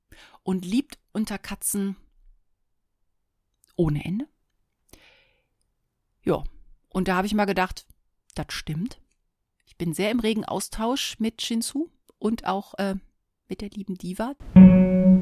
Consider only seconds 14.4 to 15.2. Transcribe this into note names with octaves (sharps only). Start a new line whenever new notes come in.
F#3